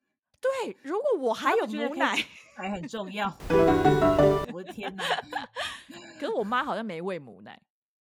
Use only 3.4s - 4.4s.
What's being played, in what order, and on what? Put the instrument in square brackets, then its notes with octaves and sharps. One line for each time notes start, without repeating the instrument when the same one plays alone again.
[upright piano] E3 G3 B4
E4
G2 F#4
D3 G3 F#4
G2 E5
D3 G3 D5